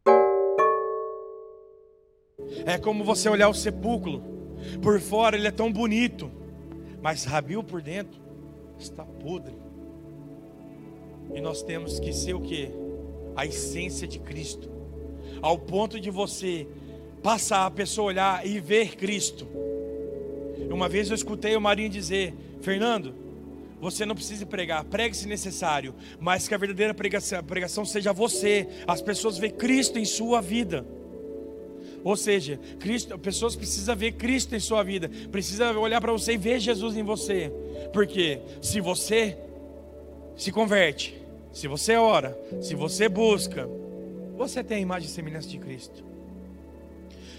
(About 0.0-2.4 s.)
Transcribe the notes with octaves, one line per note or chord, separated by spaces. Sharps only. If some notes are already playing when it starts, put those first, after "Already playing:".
G4 A#4 C#5 D5 F#5 G#5
A4 D#5 C#6